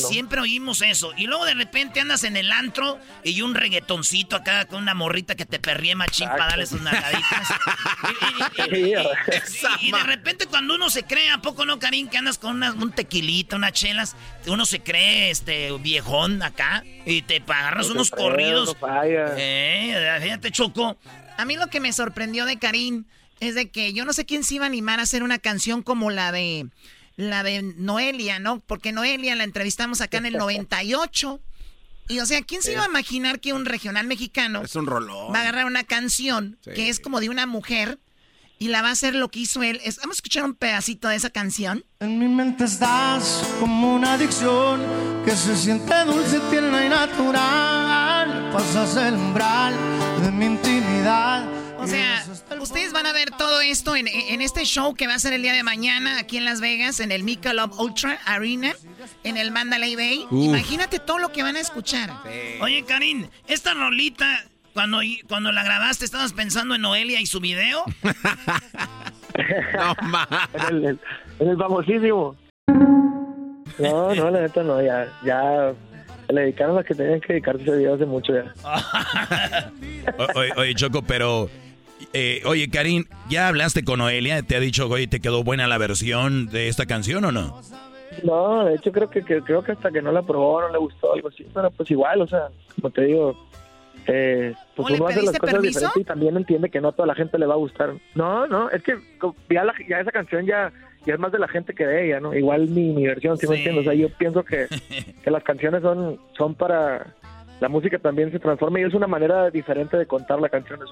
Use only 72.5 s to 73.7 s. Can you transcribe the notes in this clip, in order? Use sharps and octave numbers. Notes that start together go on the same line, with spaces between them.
C#4
C4
C#4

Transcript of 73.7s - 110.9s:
No, no, la neta no, ya, ya le dedicaron a que tenían que dedicarse ese video hace mucho ya. oye, oye, Choco, pero... Eh, oye, Karim, ¿ya hablaste con Noelia? ¿Te ha dicho, oye, te quedó buena la versión de esta canción o no? No, de hecho creo que, que creo que hasta que no la probó no le gustó algo así, pero pues igual, o sea, como te digo, eh, pues uno hace las cosas diferentes y también entiende que no a toda la gente le va a gustar. No, no, es que ya, la, ya esa canción ya, ya es más de la gente que de ella, ¿no? Igual mi, mi versión, ¿sí, me entiendes? O sea, yo pienso que, que las canciones son, son para... La música también se transforma y es una manera diferente de contar la canción, es